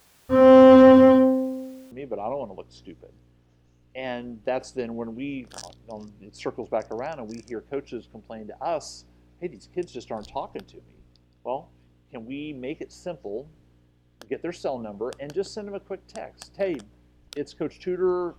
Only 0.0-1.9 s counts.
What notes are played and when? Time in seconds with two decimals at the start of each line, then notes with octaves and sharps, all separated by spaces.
0.33 C4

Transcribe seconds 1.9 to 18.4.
me, but I don't want to look stupid. And that's then when we, it circles back around and we hear coaches complain to us, hey, these kids just aren't talking to me. Well, can we make it simple, get their cell number, and just send them a quick text? Hey, it's Coach Tudor